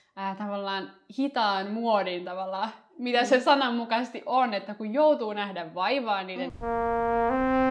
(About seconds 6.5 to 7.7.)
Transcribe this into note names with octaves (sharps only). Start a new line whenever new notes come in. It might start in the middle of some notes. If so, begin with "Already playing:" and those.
A#3
C4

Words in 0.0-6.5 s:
äh, tavallaan hitaan muodin tavallaan mitä se sananmukaisesti on, että kun joutuu nähdä vaivaa niiden